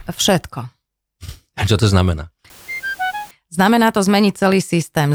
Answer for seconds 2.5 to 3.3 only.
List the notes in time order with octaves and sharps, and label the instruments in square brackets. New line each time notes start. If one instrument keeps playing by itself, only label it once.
[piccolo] C7
G6
F#5
G#5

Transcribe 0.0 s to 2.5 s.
Všetko. A čo to znamená?